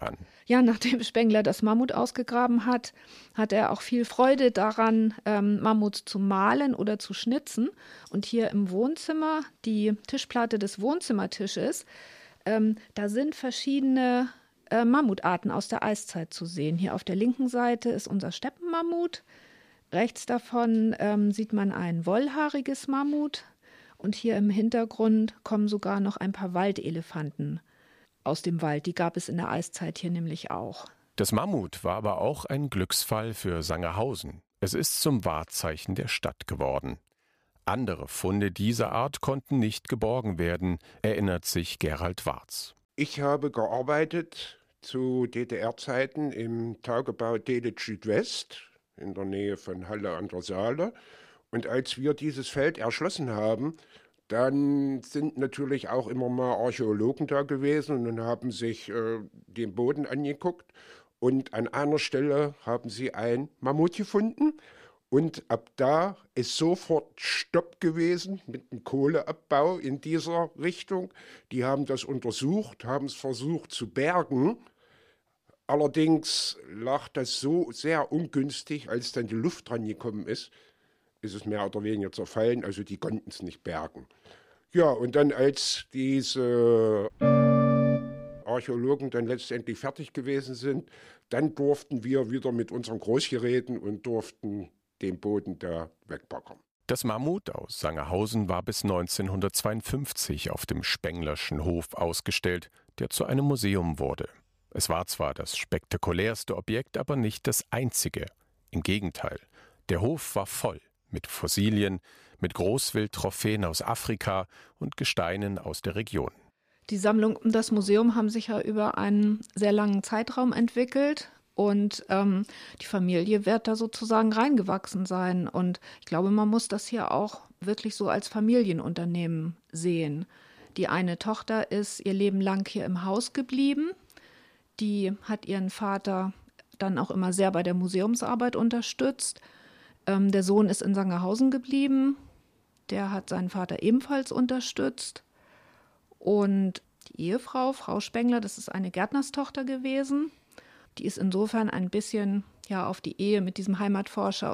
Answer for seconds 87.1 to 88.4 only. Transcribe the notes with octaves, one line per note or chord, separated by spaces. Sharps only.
C#3 A#3 C#4 D5